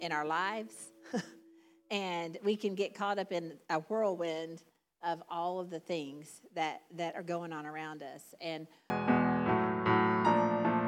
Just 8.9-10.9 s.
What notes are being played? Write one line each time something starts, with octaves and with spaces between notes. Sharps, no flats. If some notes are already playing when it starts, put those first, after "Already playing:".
Already playing: E2 B2 G#3 G#5
E2 B2 G#3
A2 F#3 A3
A2 F#3 A3
A#2 F3 A3 D4 A#5
A#2 F3 A3 D4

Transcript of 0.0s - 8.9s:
in our lives, and we can get caught up in a whirlwind of all of the things that that are going on around us. And